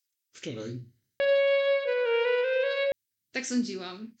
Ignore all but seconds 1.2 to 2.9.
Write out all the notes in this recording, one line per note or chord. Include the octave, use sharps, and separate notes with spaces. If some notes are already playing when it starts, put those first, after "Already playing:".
Already playing: C#5
B4
A#4
B4
C5
C#5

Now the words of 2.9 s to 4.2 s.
Tak sądziłam.